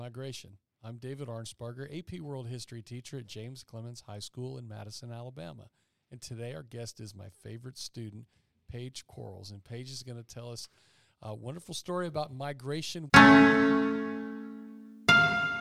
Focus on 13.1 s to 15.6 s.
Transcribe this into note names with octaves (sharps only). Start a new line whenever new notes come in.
A3 C#4
F5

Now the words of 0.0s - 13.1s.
Migration. I'm David Arnsparger, AP World History teacher at James Clemens High School in Madison, Alabama. And today our guest is my favorite student, Paige Quarles. And Paige is going to tell us a wonderful story about migration